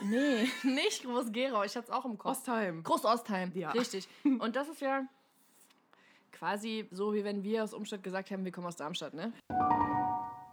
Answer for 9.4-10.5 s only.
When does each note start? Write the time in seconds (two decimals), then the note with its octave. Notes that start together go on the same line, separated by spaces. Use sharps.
9.50 F#5
9.60 D6
9.70 A#5
9.81 A#5
9.91 F#5